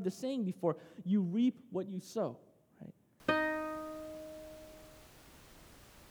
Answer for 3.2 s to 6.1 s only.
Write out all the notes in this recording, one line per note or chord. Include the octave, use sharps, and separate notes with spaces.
D#4 D#5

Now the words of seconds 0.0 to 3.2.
the saying before you reap what you sow. Right?